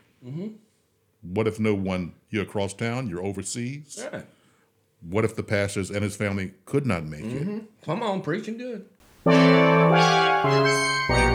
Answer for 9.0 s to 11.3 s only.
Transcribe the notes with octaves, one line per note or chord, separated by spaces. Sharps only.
E3 C4 A4 C#5 D5
G4 D5 F5 F#5 G#5 C#6
C#3 G#4 E5 C6
C6 G6 C#7
A#1 B2 G4 D5 A#5 C#7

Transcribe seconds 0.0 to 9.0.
Mm-hmm. What if no one? You're across town. You're overseas. Yeah. What if the pastors and his family could not make it? Mm-hmm. Come on, preaching good.